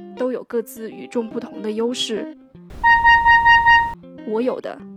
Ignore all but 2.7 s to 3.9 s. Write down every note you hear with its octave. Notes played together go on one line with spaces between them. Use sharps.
A#5
A#5
A#5
A#5
A#5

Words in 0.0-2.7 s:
都有各自与众不同的优势。